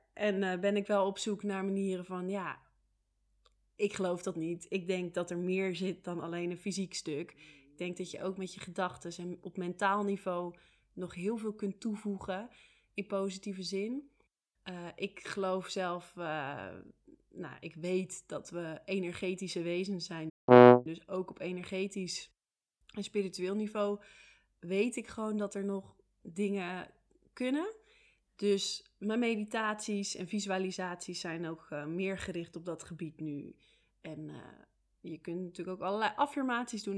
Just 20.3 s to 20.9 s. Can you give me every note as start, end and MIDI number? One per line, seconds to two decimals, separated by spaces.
20.49 20.72 47